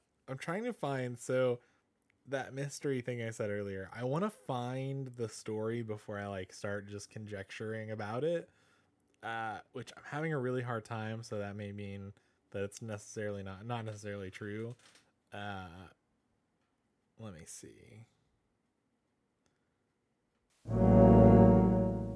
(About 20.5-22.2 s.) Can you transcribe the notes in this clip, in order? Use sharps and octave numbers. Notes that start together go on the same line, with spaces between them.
A1 F#3 A#3